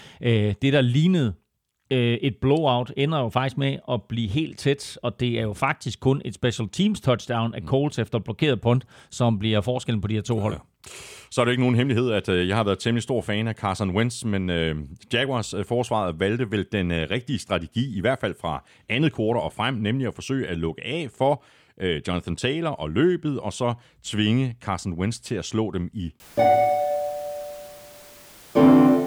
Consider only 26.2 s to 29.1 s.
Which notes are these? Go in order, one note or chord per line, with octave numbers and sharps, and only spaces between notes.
D5 F#5
D3 E3 C4 F4 A4 D5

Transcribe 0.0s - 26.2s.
Øh, det, der lignede øh, et blowout ender jo faktisk med at blive helt tæt, og det er jo faktisk kun et special teams touchdown af Colts efter blokeret punt, som bliver forskellen på de her to hold. Så er det ikke nogen hemmelighed, at øh, jeg har været temmelig stor fan af Carson Wentz, men øh, Jaguars øh, forsvaret valgte vel den øh, rigtige strategi, i hvert fald fra andet kvartal og frem, nemlig at forsøge at lukke af for øh, Jonathan Taylor og løbet, og så tvinge Carson Wentz til at slå dem i